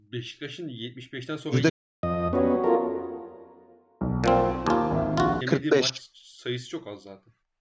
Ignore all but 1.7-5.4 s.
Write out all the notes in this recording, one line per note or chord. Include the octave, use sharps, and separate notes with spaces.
F2 D#5
F#3 G3 B3 C#4 C#5
A3 E4 F4 A#4
B1
A#2 F3 C4
D#2 F4 G#5 A5 D6
G#1 E5
A#1 F4 F#4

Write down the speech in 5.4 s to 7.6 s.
yemediği maç sayısı çok az zaten.